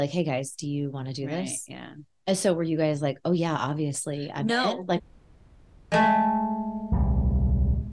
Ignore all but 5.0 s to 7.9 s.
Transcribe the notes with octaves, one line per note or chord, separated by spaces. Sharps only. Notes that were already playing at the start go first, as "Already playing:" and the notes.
G#3 A3
D1 B1 G3